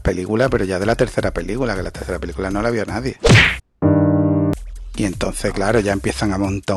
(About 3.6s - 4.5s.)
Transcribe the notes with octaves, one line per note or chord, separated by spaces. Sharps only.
G2 D#3 G3